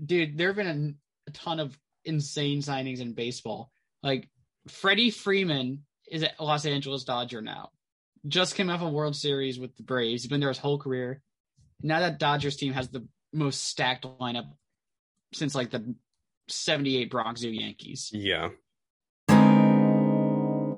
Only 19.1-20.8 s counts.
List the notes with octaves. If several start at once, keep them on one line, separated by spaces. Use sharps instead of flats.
D3 G#3 B3 C4 D#4 A#4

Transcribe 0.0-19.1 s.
dude, there have been a, a ton of insane signings in baseball. Like Freddie Freeman is a Los Angeles Dodger now. Just came off a World Series with the Braves. He's been there his whole career. Now that Dodgers team has the most stacked lineup since like the '78 Bronx Zoo Yankees, Yeah,